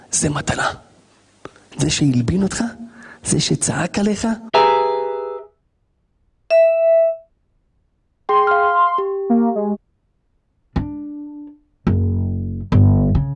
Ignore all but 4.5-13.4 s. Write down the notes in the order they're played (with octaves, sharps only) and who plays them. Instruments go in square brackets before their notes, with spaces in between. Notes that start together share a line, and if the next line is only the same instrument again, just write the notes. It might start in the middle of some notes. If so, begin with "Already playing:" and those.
[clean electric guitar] G4 G#4 B4 E5 G#5 A#5
[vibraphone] E5
[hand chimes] G#4 G5 [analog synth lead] C6
[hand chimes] F5 F6
G4
[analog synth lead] A#3
G#3
[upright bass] D4
F#1
G1
C#3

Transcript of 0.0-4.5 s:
זה מתנה. זה שהלבין אותך, זה שצעק עליך